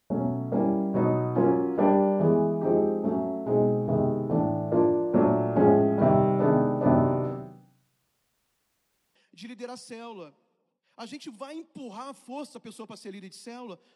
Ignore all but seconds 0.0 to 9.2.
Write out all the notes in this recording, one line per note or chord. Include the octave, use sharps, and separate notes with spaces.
B2 F#3 A3 C#4
G3 A#3 C#4 E4
B2 F#3 B3 D#4
F#3 A#3 C#4 F4
G3 A#3 D4 G4
E3 G#3 B3
F3 G#3 C4 D#4 G4
F#3 A3 C#4
B2 G#3 C4 D#4
C3 D#3 G#3 B3
A2 E3 A3 D4
F3 A#3 D4 F4
A#2 F#3 A3 D4
A2 F3 G#3 C#4
C3 D#3 G3
C3 D#3 G#3 B3 D4
C3 D#3 F#3 B3 D4